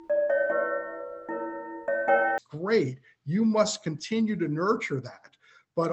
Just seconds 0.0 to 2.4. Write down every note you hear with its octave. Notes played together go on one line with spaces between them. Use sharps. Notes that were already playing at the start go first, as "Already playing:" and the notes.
Already playing: E4
D5
C#5 E5
E4 G4 B4 C#5 E5
E4 A#4 C#5
C#5 E5
E4 A#4 C#5 E5 G5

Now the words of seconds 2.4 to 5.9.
great. You must continue to nurture that. But